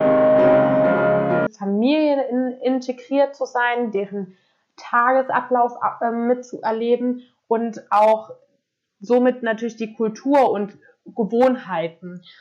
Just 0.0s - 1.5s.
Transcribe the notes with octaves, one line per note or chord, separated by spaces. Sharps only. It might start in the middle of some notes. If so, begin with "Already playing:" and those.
Already playing: C#2 C3 D#3 D#5
C#2 C#3 F#3 C4 D#4
C#2 C#3 F3 G#3
C#3 F3 A#3 F4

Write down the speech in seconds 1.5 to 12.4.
Familie in, integriert zu sein, deren Tagesablauf äh, mitzuerleben und auch somit natürlich die Kultur und Gewohnheiten.